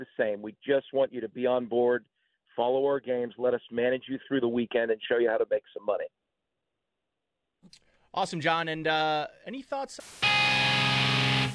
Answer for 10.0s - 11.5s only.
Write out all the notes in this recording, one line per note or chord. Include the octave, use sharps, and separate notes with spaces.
C2 G#4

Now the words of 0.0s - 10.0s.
the same. We just want you to be on board, follow our games, let us manage you through the weekend, and show you how to make some money. Awesome, John. And uh, any thoughts